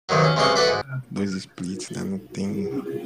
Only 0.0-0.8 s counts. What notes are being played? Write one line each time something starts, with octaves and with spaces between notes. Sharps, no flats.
B1 F2 C3 D#3 F#3
C#4
B1 C3 G#3 C#4 C6 C#6
E4 F#4 A4 B4 D5 E5
G#2